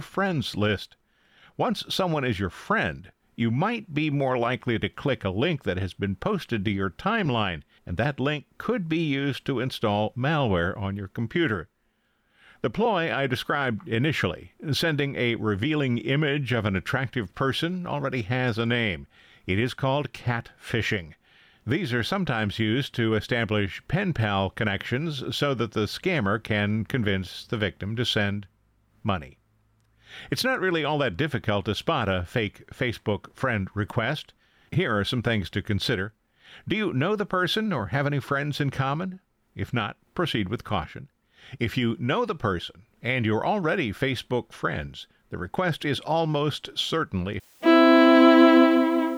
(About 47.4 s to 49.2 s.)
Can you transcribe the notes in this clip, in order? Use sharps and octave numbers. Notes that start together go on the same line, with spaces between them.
C4 E4